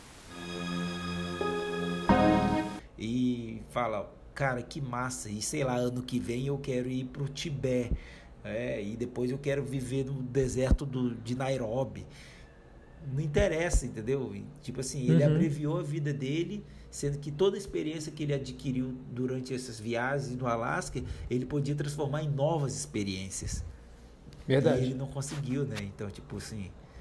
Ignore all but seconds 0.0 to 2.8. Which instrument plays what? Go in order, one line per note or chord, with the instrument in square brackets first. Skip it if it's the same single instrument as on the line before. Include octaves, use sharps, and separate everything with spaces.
[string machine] F2 D#6 G#6
[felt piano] G#4
[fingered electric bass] D#1 G3 G#3 [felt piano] C4 C5 F#5 [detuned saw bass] D#4